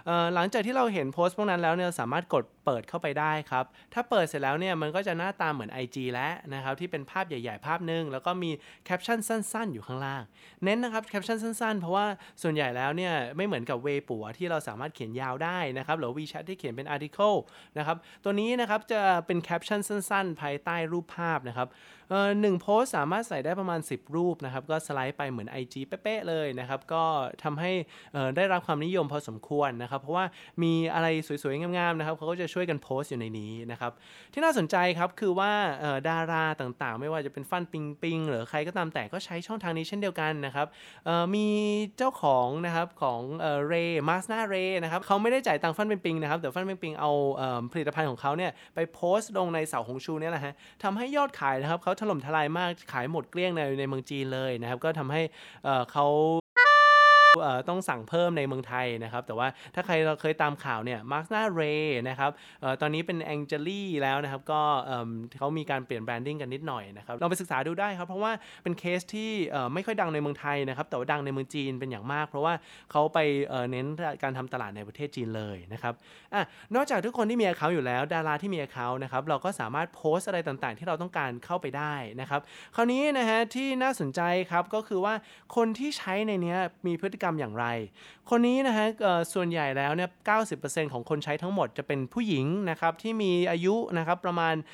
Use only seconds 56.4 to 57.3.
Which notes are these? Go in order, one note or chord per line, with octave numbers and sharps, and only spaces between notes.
B4
D5